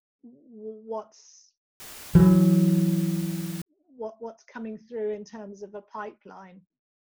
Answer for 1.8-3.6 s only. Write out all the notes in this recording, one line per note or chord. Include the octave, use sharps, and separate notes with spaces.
E3 F#3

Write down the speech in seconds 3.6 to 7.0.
what what's coming through in terms of a pipeline,